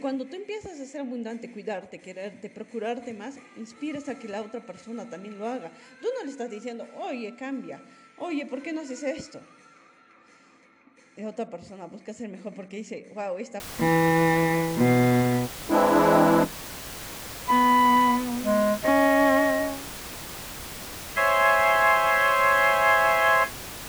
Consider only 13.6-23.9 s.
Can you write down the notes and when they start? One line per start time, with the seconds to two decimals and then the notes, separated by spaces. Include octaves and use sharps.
13.81 E3
14.77 B2
15.70 E3 G#3 C4 D4 E4
17.49 B3 B5
18.42 G#3
18.84 C#4 D#5
21.16 C5 C#5 E5 G#5 C6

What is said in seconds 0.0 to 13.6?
cuando tú empiezas a ser abundante, cuidarte, quererte, procurarte más, inspiras a que la otra persona también lo haga. Tú no le estás diciendo, oye, cambia, oye, ¿por qué no haces esto? Y otra persona busca ser mejor porque dice, wow, esta